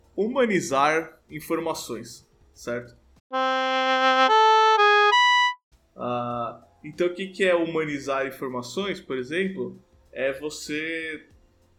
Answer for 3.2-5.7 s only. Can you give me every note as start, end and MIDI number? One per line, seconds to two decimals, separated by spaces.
3.33 4.25 60
4.28 4.75 69
4.78 5.11 68
5.12 5.48 83